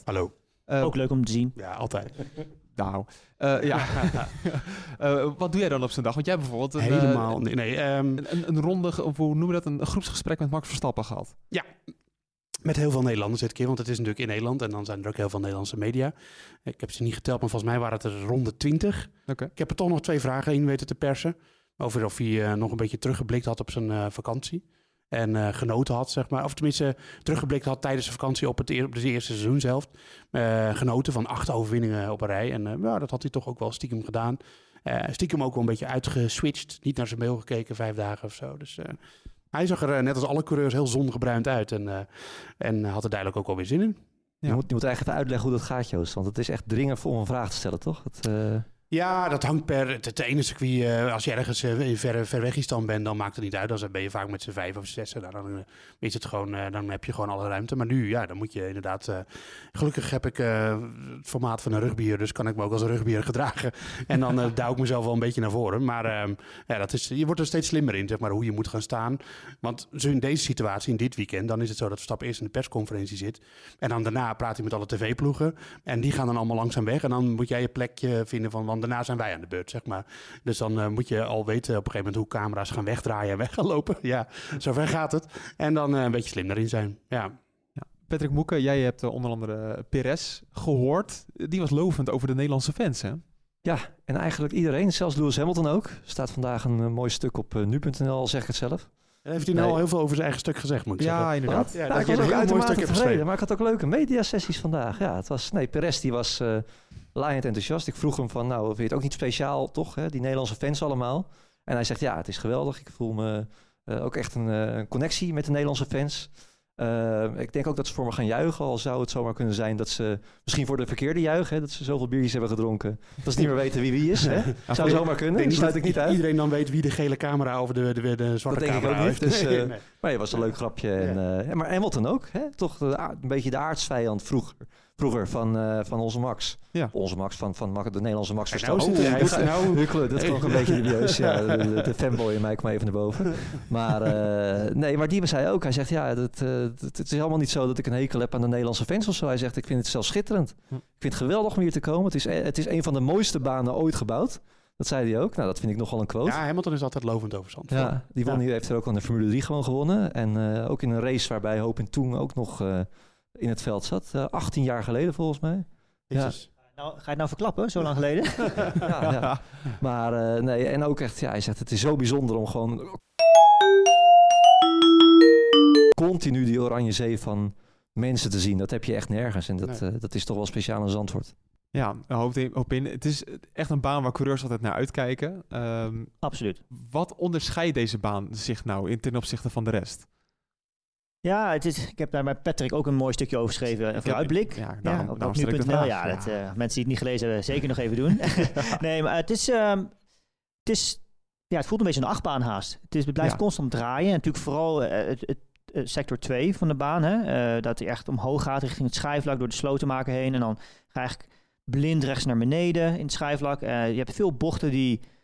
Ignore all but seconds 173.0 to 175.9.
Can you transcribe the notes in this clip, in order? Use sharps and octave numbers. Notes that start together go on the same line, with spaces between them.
E5
G#5
G4
F5
F5
F#5
E4
E4
E4
A#4
D4
A4